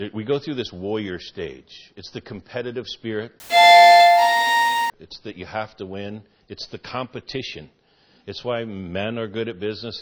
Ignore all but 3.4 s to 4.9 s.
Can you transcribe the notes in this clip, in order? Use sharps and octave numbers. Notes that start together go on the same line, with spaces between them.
F5 A5
A#5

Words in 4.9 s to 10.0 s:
It's that you have to win. It's the competition. It's why men are good at business.